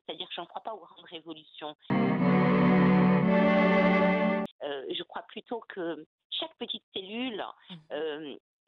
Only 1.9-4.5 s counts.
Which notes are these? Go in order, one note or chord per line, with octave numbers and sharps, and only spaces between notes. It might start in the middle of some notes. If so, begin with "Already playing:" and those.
Already playing: C3 D#3 G3 A#3
D3 F#3 B3
F#3 A3 D4 G4